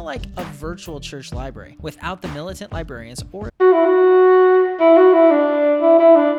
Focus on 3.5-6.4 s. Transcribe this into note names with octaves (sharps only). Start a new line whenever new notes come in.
F#4
E4
F#4
E4
F#4
E4
D4
E4
E4
D4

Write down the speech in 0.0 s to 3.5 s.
of like a virtual church library without the militant librarians or